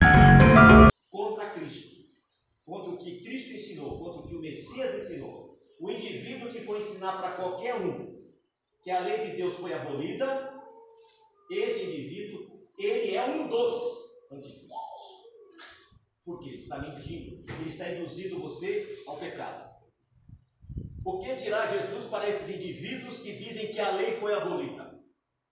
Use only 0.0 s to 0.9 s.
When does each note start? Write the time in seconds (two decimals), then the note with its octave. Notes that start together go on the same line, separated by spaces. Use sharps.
0.02 D2 F#5 G#6
0.14 F#1 A#3
0.40 F1 D2 B2 C5
0.56 E5 D6 F6
0.69 C2 F#4 G#4